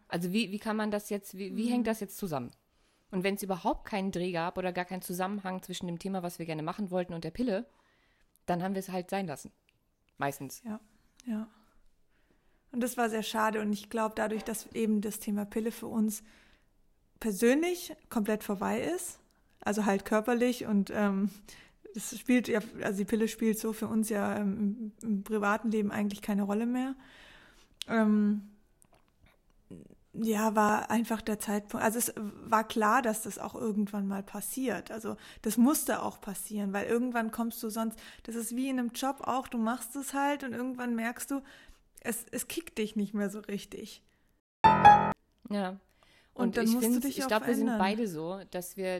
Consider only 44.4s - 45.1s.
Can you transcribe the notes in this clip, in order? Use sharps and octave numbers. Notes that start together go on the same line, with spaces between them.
E1 A5
E1 G#5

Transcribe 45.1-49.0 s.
Ja. Und, und dann ich, musst du dich ich glaube, wir sind beide so, dass wir,